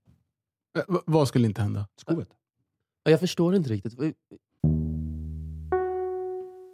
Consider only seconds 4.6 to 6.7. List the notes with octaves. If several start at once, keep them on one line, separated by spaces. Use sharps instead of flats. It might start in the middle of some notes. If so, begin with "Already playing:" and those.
D#2
F#4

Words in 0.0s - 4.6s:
Eh, vad skulle inte hända? Skovet. Ja, Jag förstår inte riktigt.